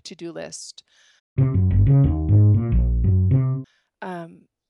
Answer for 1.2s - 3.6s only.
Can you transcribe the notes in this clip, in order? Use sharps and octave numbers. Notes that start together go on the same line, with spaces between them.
C3
F#2
G1
C#3
D#2
G#2
A#2
A#1
F#2
C3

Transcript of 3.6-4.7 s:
um,